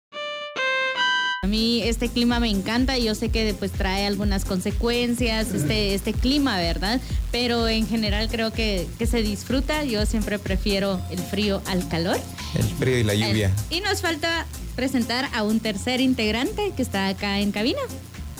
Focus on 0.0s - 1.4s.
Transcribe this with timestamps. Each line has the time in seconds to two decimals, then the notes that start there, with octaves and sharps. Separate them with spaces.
0.13 D5
0.56 C5
0.97 B5 G6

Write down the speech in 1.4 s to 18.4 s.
A mí este clima me encanta y yo sé que después trae algunas consecuencias, este, este clima, ¿verdad? Pero en general creo que, que se disfruta. Yo siempre prefiero el frío al calor. El frío y la lluvia. y nos falta presentar a un tercer integrante que está acá en cabina.